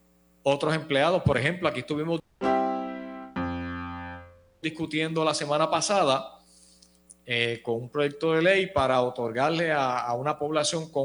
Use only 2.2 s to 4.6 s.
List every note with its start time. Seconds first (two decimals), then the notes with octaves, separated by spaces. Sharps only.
2.41 G3 C4 E4 G4
3.36 F2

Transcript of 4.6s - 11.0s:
discutiendo la semana pasada eh, con un proyecto de ley para otorgarle a, una población con